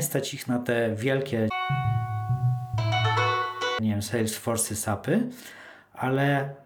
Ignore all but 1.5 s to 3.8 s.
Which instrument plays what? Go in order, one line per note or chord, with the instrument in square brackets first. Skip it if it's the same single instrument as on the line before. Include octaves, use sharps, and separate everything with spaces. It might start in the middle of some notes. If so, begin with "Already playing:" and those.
Already playing: [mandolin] F#4
[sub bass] C#3
A2
B2
[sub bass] A2 [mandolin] E4
[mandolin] F#4
A4
F#4 B4
F#4 B4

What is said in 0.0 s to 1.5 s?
stać ich na te wielkie,